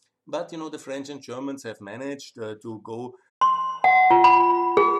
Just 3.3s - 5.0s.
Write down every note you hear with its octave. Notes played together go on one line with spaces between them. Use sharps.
C6
F#5
F4
B5
G#4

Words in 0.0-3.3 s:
But you know, the French and Germans have managed uh, to go